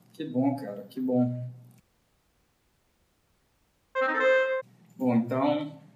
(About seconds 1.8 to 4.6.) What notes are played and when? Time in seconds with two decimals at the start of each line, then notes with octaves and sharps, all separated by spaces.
3.95 C5
4.02 C4
4.08 D#4
4.14 A4
4.20 C5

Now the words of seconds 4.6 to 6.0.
Bom, então,